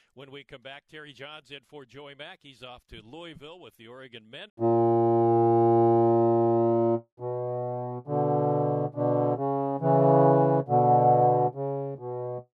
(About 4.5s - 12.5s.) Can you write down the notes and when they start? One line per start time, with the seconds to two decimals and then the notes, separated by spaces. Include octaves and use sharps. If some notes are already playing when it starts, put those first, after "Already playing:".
4.60 A#2
7.20 B2
8.07 B2 D3
8.94 B2 D3
9.37 C#3
9.81 C#3 E3
10.68 B2 D3
11.55 C#3
11.99 B2